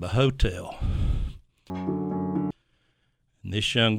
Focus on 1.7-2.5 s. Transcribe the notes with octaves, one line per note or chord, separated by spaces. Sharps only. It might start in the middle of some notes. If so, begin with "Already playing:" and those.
Already playing: F#2
D3 F#3
F#2
D3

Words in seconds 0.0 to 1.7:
the hotel.